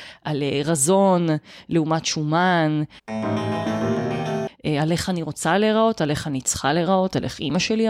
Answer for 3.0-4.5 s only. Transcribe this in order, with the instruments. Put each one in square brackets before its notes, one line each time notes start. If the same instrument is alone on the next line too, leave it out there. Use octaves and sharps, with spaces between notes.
[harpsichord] A2
[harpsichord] A1 [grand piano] G#2
[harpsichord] G#3
E3
[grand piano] A2 [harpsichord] A3
[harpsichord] D#2 [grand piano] A#2
[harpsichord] D#2 [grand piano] B2
[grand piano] C3 [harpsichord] D#3
[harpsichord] A3